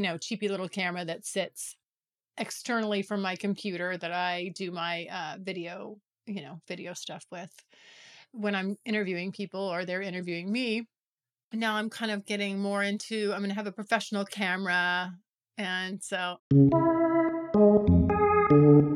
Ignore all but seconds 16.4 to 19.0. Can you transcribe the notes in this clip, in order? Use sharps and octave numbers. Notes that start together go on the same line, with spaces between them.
C#3
E4
G#3
F2
G#4
D3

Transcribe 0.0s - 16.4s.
know, cheapy little camera that sits externally from my computer that I do my uh, video, you know, video stuff with when I'm interviewing people or they're interviewing me now I'm kind of getting more into I'm going to have a professional camera and so